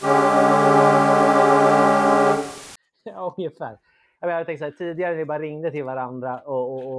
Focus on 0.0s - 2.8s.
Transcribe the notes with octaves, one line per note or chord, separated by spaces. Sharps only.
D3 G#3 C#4 G4